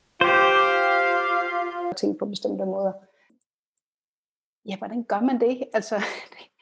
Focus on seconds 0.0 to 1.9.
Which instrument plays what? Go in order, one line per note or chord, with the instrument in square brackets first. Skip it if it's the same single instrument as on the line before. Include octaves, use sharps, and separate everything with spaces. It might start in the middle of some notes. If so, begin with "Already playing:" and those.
[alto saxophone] F4 [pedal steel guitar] G4 C5 [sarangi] F5